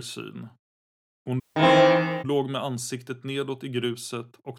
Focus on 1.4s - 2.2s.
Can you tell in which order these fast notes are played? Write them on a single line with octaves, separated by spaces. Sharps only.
D#3 E3 C4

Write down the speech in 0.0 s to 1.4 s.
syn. Hon